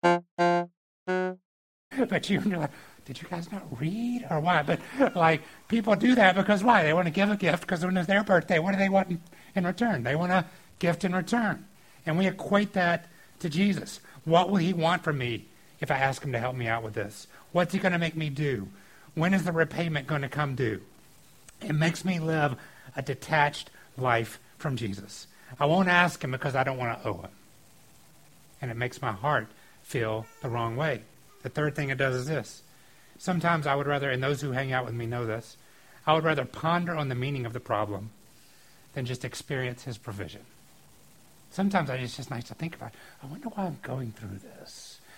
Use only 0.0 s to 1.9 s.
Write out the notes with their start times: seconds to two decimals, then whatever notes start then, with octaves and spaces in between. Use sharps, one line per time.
0.04 F3
0.39 F3
1.08 F#3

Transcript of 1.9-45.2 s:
but you, you're like, did you guys not read or why? But like people do that because why? They want to give a gift because when it's their birthday, what do they want in, return? They want a gift in return, and we equate that to Jesus. What will He want from me if I ask Him to help me out with this? What's He going to make me do? When is the repayment going to come due? It makes me live a detached life from Jesus. I won't ask Him because I don't want to owe Him. And it makes my heart feel the wrong way. The third thing it does is this. Sometimes I would rather, and those who hang out with me know this, I would rather ponder on the meaning of the problem than just experience His provision. Sometimes it's just nice to think about. I wonder why I'm going through this,